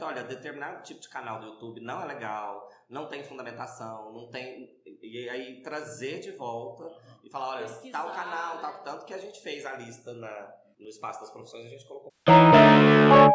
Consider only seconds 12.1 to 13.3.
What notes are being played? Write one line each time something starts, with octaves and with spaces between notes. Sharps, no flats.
E3 D#4 C#5 F#5 A#5
D3 A3 A#4 E5 F#5
C#5 D5 G#5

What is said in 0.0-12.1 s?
Olha, determinado tipo de canal do YouTube não é legal, não tem fundamentação, não tem. E aí trazer de volta e falar, olha, Pesquisar, tal canal, né? tal. Tanto que a gente fez a lista na, no espaço das profissões, a gente colocou